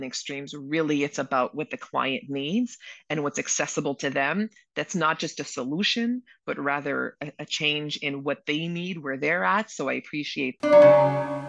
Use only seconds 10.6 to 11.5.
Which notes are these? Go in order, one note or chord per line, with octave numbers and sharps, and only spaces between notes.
D4
F#3
C#3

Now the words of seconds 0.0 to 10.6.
extremes, really it's about what the client needs and what's accessible to them. That's not just a solution, but rather a, a change in what they need, where they're at. So I appreciate